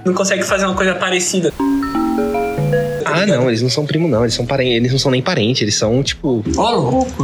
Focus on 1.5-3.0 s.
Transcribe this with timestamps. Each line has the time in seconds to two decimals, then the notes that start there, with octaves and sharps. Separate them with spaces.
1.60 C#4
1.83 E6
1.95 A#3
2.18 G#4
2.34 F5
2.58 D3
2.73 B4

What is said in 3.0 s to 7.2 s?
Tá Ah, ligado? não, eles não são primo, não. Eles são. Eles não são nem parentes, eles são, tipo. Ó, louco.